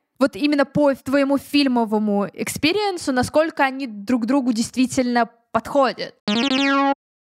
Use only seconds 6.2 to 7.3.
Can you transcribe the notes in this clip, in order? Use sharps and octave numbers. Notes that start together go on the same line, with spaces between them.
G#3
A#3
C#4
C4
C#4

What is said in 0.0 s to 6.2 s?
Вот именно по твоему фильмовому experience 'у, насколько они друг другу действительно подходит.